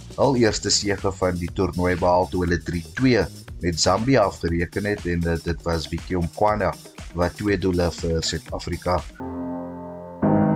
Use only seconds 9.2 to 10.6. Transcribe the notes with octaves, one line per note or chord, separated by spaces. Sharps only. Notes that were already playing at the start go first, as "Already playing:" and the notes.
Already playing: F2 C3
G#1 G2 D#3